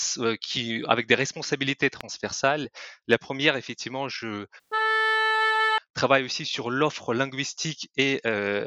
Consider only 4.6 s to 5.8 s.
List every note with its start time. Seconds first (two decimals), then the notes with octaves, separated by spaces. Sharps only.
4.73 A4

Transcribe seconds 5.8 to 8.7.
travaille aussi sur l'offre linguistique et